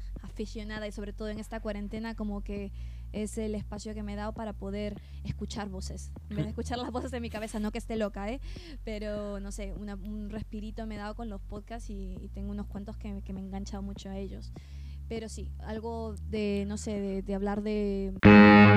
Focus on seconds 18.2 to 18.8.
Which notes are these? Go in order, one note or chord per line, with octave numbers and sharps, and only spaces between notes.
G#2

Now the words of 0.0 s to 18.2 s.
aficionada y sobre todo en esta cuarentena como que es el espacio que me he dado para poder escuchar voces. En vez de escuchar las voces de mi cabeza, no que esté loca, ¿eh? Pero, no sé, una- un respirito me he dado con los podcasts y, y tengo unos cuantos que, que me he enganchado mucho a ellos. Pero sí, algo de, no sé, de, de hablar de,